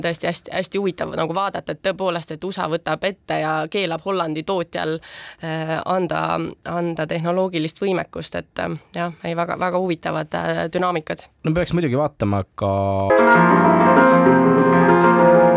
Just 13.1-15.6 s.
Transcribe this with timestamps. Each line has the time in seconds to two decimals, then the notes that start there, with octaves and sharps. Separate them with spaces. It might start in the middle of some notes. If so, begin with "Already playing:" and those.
Already playing: E4 G#4 C5
13.18 A#3
13.27 A#4
13.35 F3
13.50 G2
13.64 E4
13.80 A#3
13.86 C5
13.96 C4 A#4
14.11 F3
14.26 C3
14.42 E2
14.58 C4
14.72 F3
14.80 G#4
14.88 F4 A#4
15.03 A#3 C5
15.19 E3 A#4
15.34 G#4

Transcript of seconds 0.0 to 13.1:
tõesti hästi-hästi huvitav nagu vaadata, et tõepoolest, et USA võtab ette ja keelab Hollandi tootjal äh, anda, anda tehnoloogilist võimekust, et äh, jah, ei väga, väga huvitavad dünaamikad. no peaks muidugi vaatama ka